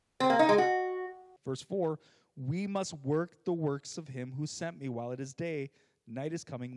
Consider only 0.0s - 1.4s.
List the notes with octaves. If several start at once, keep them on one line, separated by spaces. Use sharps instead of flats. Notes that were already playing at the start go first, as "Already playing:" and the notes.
C4
A#3
D#4
G#3
F#4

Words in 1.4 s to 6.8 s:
Verse 4, We must work the works of him who sent me while it is day. Night is coming